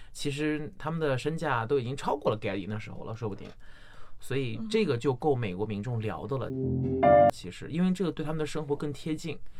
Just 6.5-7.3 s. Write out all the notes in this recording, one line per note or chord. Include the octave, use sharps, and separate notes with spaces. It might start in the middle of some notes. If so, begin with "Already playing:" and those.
Already playing: C3
F1
C3
G1 D5 F5